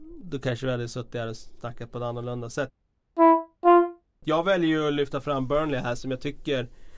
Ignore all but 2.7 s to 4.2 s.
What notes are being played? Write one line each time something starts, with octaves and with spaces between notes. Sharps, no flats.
E4
F4